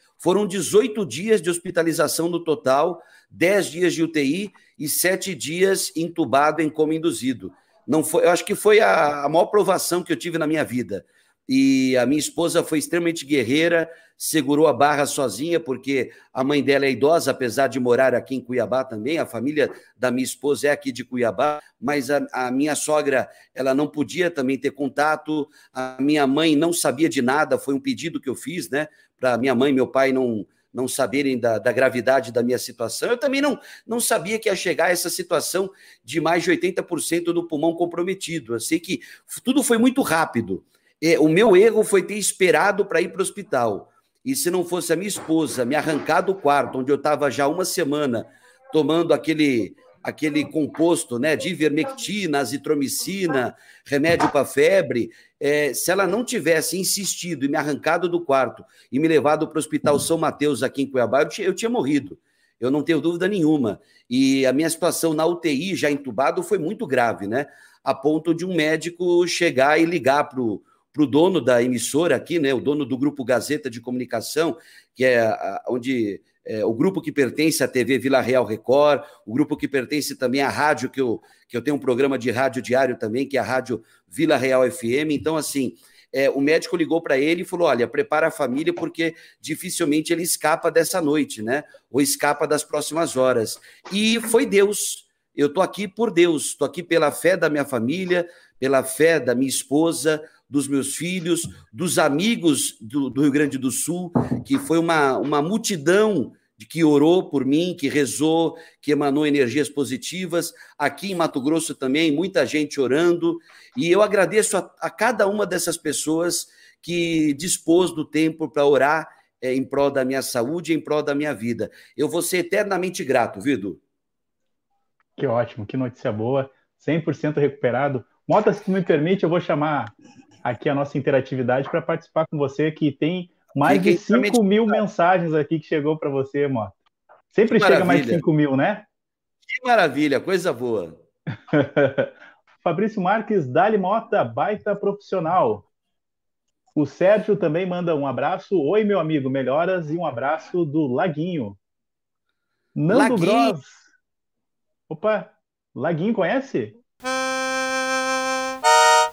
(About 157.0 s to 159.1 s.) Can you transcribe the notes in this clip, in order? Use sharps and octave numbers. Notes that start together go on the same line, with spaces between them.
C4
A#4 D#5 F#5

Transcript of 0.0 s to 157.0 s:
Foram 18 dias de hospitalização no total, 10 dias de UTI e 7 dias entubado em coma induzido. Não foi, eu acho que foi a, a maior provação que eu tive na minha vida, e a minha esposa foi extremamente guerreira, segurou a barra sozinha, porque a mãe dela é idosa, apesar de morar aqui em Cuiabá também, a família da minha esposa é aqui de Cuiabá, mas a, a minha sogra, ela não podia também ter contato, a minha mãe não sabia de nada, foi um pedido que eu fiz, né, para minha mãe e meu pai não não saberem da, da, gravidade da minha situação. Eu também não, não sabia que ia chegar a essa situação de mais de 80% do pulmão comprometido. Eu sei que tudo foi muito rápido. É, o meu erro foi ter esperado para ir para o hospital. E se não fosse a minha esposa me arrancar do quarto, onde eu estava já uma semana tomando aquele aquele composto né, de ivermectina, azitromicina, remédio para febre, é, se ela não tivesse insistido e me arrancado do quarto e me levado para o Hospital São Mateus aqui em Cuiabá, eu tinha, eu tinha morrido. Eu não tenho dúvida nenhuma. E a minha situação na UTI, já entubado, foi muito grave, né? A ponto de um médico chegar e ligar para o para o dono da emissora aqui, né, o dono do grupo Gazeta de Comunicação, que é onde é, o grupo que pertence à TV Vila Real Record, o grupo que pertence também à rádio, que eu, que eu tenho um programa de rádio diário também, que é a Rádio Vila Real FM. Então, assim, é, o médico ligou para ele e falou: olha, prepara a família, porque dificilmente ele escapa dessa noite, né? Ou escapa das próximas horas. E foi Deus. Eu estou aqui por Deus, estou aqui pela fé da minha família, pela fé da minha esposa, dos meus filhos, dos amigos do, do Rio Grande do Sul, que foi uma, uma multidão que orou por mim, que rezou, que emanou energias positivas. Aqui em Mato Grosso também, muita gente orando. E eu agradeço a, a cada uma dessas pessoas que dispôs do tempo para orar é, em prol da minha saúde, em prol da minha vida. Eu vou ser eternamente grato, Vido. Que ótimo, que notícia boa. 100% recuperado. Mota, se tu me permite, eu vou chamar aqui a nossa interatividade para participar com você, que tem mais de 5 mil mensagens aqui que chegou para você, Mota. Sempre que chega maravilha. mais de 5 mil, né? Que maravilha, coisa boa. Fabrício Marques, Dali Mota, baita profissional. O Sérgio também manda um abraço. Oi, meu amigo, melhoras e um abraço do Laguinho. Nando Laguinho. Gross. Opa, Laguinho conhece?